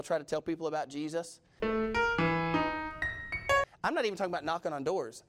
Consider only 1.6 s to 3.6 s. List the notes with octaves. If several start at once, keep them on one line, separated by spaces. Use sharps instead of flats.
A3
A#4
E3
D#4
A#6
C#7
C#5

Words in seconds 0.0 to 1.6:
try to tell people about Jesus.